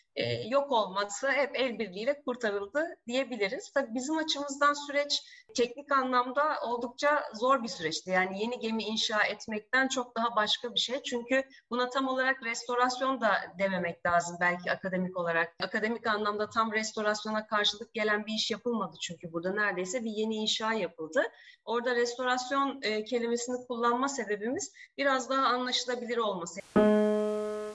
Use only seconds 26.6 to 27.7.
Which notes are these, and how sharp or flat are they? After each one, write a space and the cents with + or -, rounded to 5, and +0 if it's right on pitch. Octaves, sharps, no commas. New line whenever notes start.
G#3 +30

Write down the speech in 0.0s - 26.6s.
e, yok olması hep el birliğiyle kurtarıldı diyebiliriz. Tabii bizim açımızdan süreç teknik anlamda oldukça zor bir süreçti. Yani yeni gemi inşa etmekten çok daha başka bir şey. Çünkü buna tam olarak restorasyon da dememek lazım belki akademik olarak. Akademik anlamda tam restorasyona karşılık gelen bir iş yapılmadı çünkü burada neredeyse bir yeni inşa yapıldı. Orada restorasyon e, kelimesini kullanma sebebimiz biraz daha anlaşılabilir olması.